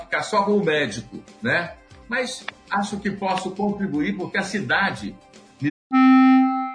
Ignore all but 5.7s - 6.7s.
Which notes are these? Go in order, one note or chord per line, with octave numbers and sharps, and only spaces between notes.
C4